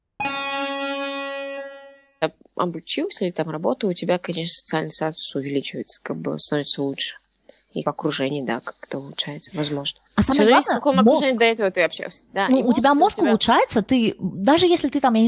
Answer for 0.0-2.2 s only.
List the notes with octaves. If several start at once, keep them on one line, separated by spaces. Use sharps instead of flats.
C#5 G#5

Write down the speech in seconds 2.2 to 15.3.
об- обучился или там работал, у тебя, конечно, социальный статус увеличивается, как бы становится лучше. И окружение, да, как-то улучшается, возможно. А Все самое зависит, в главное, каком мозг. окружении до этого ты общался. Да, Ну, у тебя мозг у тебя- улучшается, ты, даже если ты там, я не